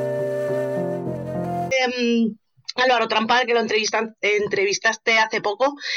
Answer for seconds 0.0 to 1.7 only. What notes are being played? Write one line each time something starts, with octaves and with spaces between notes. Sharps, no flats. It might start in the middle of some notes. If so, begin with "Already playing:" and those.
Already playing: C3 A#3 D5
C3
C3
F3
F1 D#5
D5
D#5
F3
F5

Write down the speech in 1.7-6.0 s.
mm, Álvaro Trampal, que lo entrevistaste hace poco,